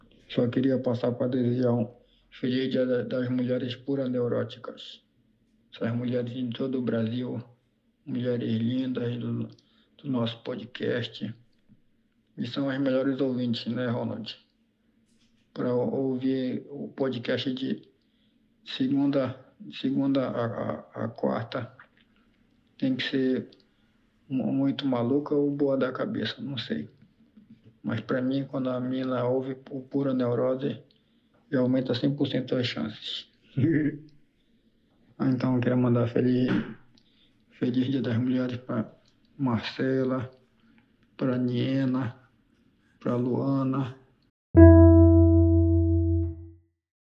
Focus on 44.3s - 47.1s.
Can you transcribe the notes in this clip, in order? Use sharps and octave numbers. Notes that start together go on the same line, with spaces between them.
F2 E4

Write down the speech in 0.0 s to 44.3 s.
Só queria passar para desejar um feliz dia da- das mulheres puras neuróticas. Essas mulheres de todo o Brasil, mulheres lindas do, do nosso podcast. E são as melhores ouvintes, né, Ronald? Para ouvir o podcast de segunda, segunda a, a, a quarta, tem que ser mu- muito maluca ou boa da cabeça, não sei. Mas para mim, quando a mina ouve por pura neurose, aumenta 100% as chances. Ah, então, eu quero mandar feliz, feliz Dia das Mulheres para Marcela, para Niena, para Luana,